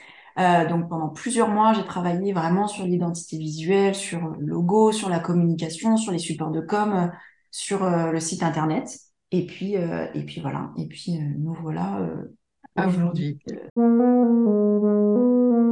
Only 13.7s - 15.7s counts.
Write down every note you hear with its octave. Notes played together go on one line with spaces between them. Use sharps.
A#3
B3
A#3
G#3
G#3
B3
A#3